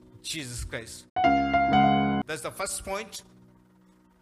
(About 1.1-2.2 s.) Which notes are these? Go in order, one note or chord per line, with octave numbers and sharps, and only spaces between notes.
F#5
C#2 F5
F5
C#3 G#3 F#5
F5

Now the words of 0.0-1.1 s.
Jesus Christ.